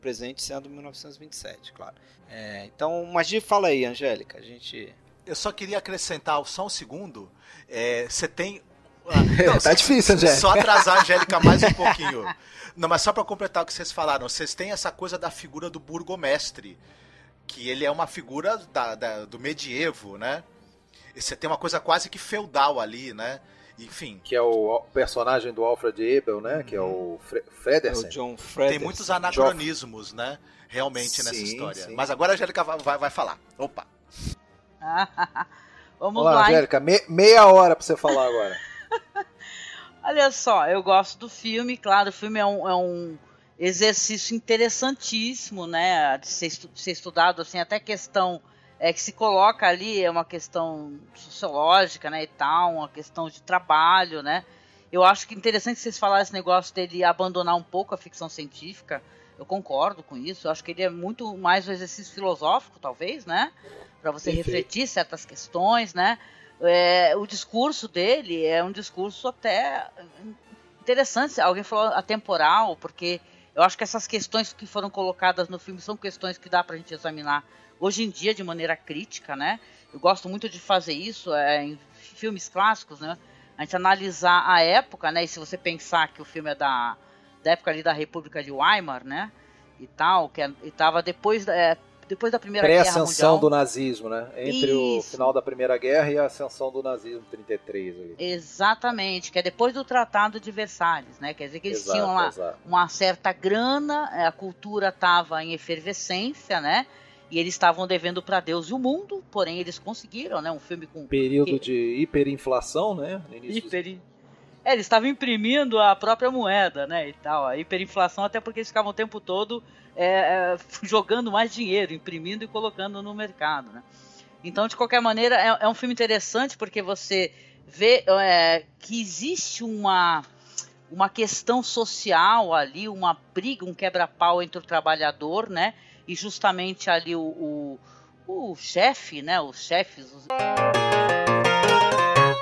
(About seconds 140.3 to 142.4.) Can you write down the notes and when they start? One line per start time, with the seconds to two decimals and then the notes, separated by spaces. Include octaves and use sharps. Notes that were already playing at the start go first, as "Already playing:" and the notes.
Already playing: C4
140.39 G#3
140.57 A#2
140.74 A#2 G#4
140.92 G#3
141.09 F3
141.27 A#2
141.44 F3 A#4
141.63 G#3 A#4
141.81 G#3
141.92 C5
141.98 F3
142.16 C#3 C#5